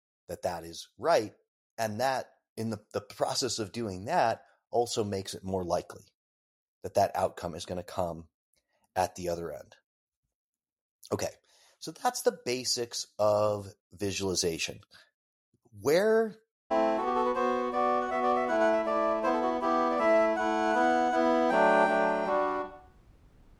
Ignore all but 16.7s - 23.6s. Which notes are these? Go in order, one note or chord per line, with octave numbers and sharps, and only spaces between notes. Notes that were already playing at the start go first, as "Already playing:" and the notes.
Already playing: A3 C4 E4
B3 F#4 A4
G4
A4
B4
B3 F#4 C5
B3 F#4 D5
F#5
B3 F#4 E5
D5
E5
A3 E4 F#5
F#5
E5
A3 E4 D5
B3 E4 C5
A4
F#4
B3 E4 G4
D5
A3 E4 E5
A3 E4 F#5
B3 E4
B3 E4
F#3 A3 D4 G5
F#3 A3 D4
G3 D4 F#4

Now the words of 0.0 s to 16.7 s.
that that is right. And that in the, the process of doing that also makes it more likely that that outcome is going to come at the other end. Okay. So that's the basics of visualization. Where